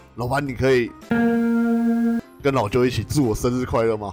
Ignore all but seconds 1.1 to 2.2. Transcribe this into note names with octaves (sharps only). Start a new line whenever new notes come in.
A#3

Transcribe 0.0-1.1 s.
老板你可以